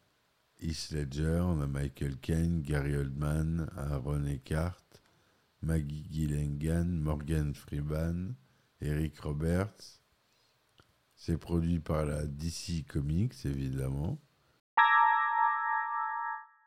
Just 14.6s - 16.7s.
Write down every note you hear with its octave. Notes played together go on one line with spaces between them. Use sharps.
A5 A#5 D6 E6 G#6 A#6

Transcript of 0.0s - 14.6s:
Heath Ledger, on a Michael Caine, Gary Oldman, Aaron Eckhart, Maggie Gillengan, Morgan Freeman, Eric Roberts. C'est produit par la DC Comics, évidemment.